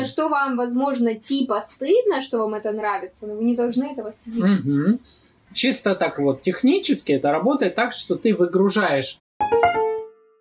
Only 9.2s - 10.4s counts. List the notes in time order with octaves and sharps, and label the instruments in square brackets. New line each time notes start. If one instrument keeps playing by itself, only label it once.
[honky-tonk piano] G#5
A#4
F5
A4